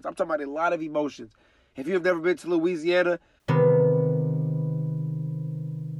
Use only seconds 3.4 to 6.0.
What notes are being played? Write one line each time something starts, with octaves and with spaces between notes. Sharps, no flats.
C3 D#3 B3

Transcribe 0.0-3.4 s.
I'm talking about a lot of emotions. If you have never been to Louisiana,